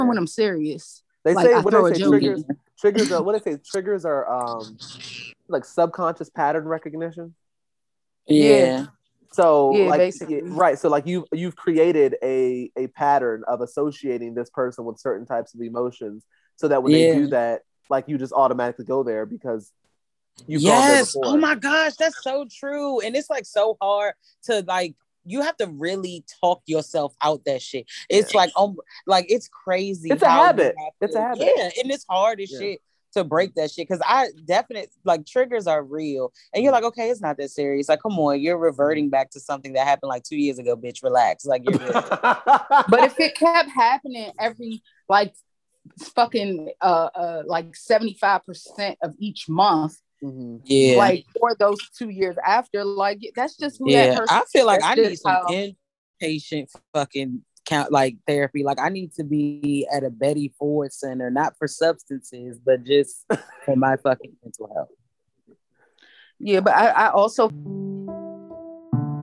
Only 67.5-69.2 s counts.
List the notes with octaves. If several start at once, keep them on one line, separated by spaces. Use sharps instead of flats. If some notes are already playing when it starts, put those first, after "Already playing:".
Already playing: D3
G3
E4
E4
D3